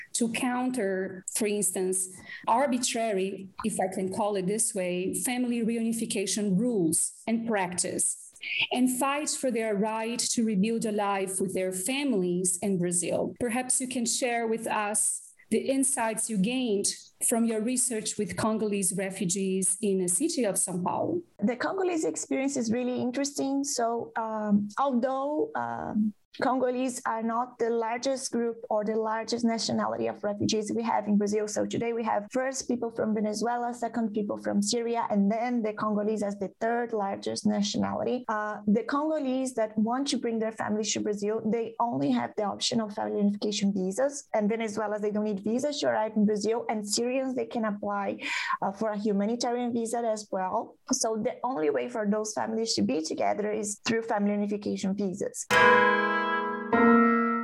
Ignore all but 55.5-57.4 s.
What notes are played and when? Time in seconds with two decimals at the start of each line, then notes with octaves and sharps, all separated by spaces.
55.51 G#3 A#3 E4 B4
56.73 A#3 E5